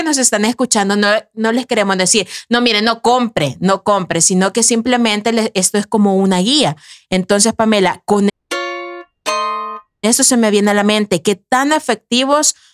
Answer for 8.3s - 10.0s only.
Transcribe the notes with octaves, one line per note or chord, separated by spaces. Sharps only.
F4 C#5
A3 D#5 C6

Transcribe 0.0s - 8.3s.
nos están escuchando no, no les queremos decir, no, mire, no compre, no compre, sino que simplemente esto es como una guía. Entonces, Pamela, con